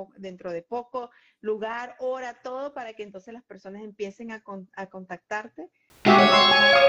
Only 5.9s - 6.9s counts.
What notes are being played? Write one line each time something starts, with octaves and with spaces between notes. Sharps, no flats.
G#3 F#4 G4 E5
C#5
C6 E6
G#5
F5 D#6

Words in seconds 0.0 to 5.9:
dentro de poco, lugar, hora, todo, para que entonces las personas empiecen a, contactarte.